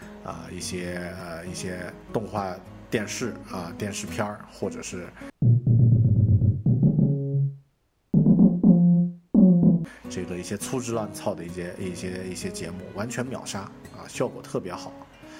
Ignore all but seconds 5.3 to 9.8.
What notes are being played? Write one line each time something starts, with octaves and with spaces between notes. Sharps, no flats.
A#2
A2
A2
G#2
G2
G2
F#2
G2
B2
C#3
C#3
D3
E3
F3
F3
F#3
F3
E3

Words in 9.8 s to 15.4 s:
这个一些粗制滥造的一些一些一些节目，完全秒杀啊，效果特别好